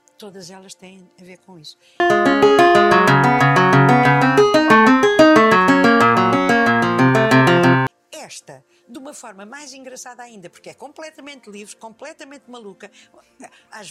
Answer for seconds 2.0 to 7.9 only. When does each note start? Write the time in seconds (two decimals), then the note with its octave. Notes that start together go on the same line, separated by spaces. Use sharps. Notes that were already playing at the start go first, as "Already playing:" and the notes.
Already playing: F4
2.10 G#3
2.26 C#4
2.42 G#4
2.59 F4
2.75 G#3
2.91 F#3
3.07 C#3
3.24 B3
3.40 C#3
3.56 F#3
3.73 C#3
3.89 B3
4.05 C#3
4.21 C4
4.37 G#4
4.54 D#4
4.70 A3
4.86 C4
5.03 G#4
5.19 D#4
5.36 A3
5.51 F#3
5.68 C#4
5.84 A#3
6.00 A#2
6.17 F#3
6.33 C#4
6.49 A#3
6.66 A#2
6.82 F3
6.99 C3
7.15 A3
7.31 C3
7.47 F3
7.63 C3